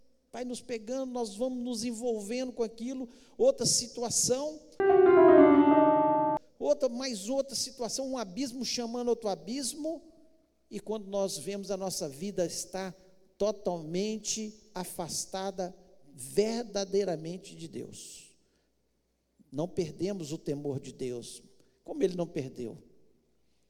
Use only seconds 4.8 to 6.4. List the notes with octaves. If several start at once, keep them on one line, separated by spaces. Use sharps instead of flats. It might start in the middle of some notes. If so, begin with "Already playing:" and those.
Already playing: G4
F#4
F4
E4
D#4
D4
D4
D#4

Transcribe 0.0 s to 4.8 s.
vai nos pegando, nós vamos nos envolvendo com aquilo, outra situação,